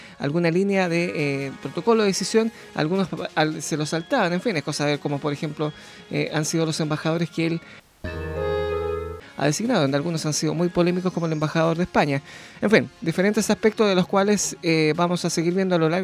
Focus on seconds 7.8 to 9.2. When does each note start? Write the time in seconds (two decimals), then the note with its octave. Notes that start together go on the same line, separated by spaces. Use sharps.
8.04 E2 D#3 D#5 A6 E7
8.36 G#4 C5
8.72 A4 B4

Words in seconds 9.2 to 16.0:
ha designado, algunos han sido muy polémicos como el embajador de España. En fin, diferentes aspectos de los cuales eh, vamos a seguir viendo a lo largo